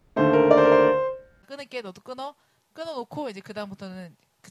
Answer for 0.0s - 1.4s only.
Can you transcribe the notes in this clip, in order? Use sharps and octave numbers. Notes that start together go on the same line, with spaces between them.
D#2 D3 A3 C5
A#4
D5
C5
A#4
C5